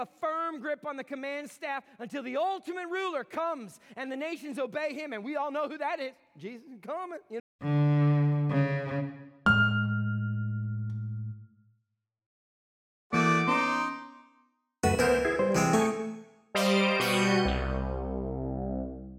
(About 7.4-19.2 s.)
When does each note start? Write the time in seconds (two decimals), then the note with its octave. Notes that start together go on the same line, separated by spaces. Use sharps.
7.63 D3
8.50 C#3
9.46 A2 G#3 F6
13.13 E3 A3 A#3 F#4 D5 D6
13.47 B3 C#4 D#4 C6
14.84 C#2 F#2 A3 F#4 B4
14.99 E3 B3 A#4 C5
15.25 E4 G#4
15.39 G3 C5
15.55 C3 E3 G#3 C4
15.73 A3 D#4 G#5 C#6
16.55 G3 C5 D#5 F5 D7
17.00 B2 G3 F#4 G6 C#7 D#7
17.45 C2